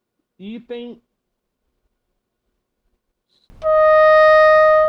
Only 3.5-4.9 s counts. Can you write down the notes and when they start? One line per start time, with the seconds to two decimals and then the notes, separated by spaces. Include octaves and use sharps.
3.64 D#5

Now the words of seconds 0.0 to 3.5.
e tem